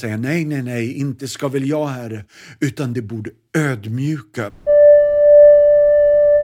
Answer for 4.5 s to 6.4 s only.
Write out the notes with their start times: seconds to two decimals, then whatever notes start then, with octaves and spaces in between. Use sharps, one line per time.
4.66 D5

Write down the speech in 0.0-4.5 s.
säga nej, nej, nej, inte ska väl jag, Herre, utan det borde ödmjuka